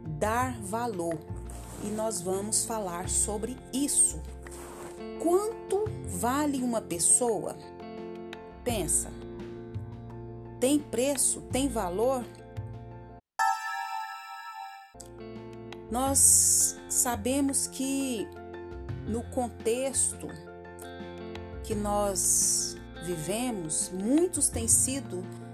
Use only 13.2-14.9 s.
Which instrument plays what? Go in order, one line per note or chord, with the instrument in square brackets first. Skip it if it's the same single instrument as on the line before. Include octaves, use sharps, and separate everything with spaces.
[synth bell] G5 A5 A#5 E6 G#6 A6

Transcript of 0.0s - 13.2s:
dar valor. E nós vamos falar sobre isso. Quanto vale uma pessoa? Pensa, tem preço, tem valor,